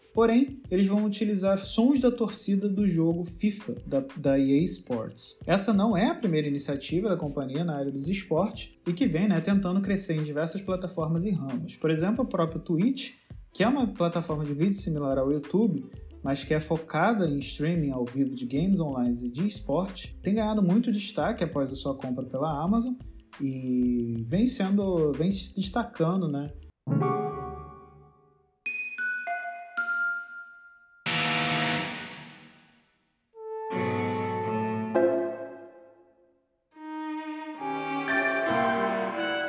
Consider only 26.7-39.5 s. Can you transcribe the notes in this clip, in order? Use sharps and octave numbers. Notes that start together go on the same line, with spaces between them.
C3 D#3 E3 G#3 A3 C#4
G4 G#4 F#5 C#6 D6
D2
D#7
F#6
F5
F6
D#2 E3
A4
G#2 B2 F#3
A2
C#4 F4 C5 E5
D#4
B2 D#3 C#4 G4 G#5
F2 F4 C#5 E5 G6 A6 D7
C2 A#3 E4 G5 C6
G3 F4 F#4 F#5
D2 E4 D5 F#5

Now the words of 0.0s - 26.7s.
Porém, eles vão utilizar sons da torcida do jogo FIFA da, da EA Sports. Essa não é a primeira iniciativa da companhia na área dos esportes e que vem né, tentando crescer em diversas plataformas e ramos. Por exemplo, o próprio Twitch, que é uma plataforma de vídeo similar ao YouTube, mas que é focada em streaming ao vivo de games online e de esporte, tem ganhado muito destaque após a sua compra pela Amazon e vem sendo, vem se destacando, né,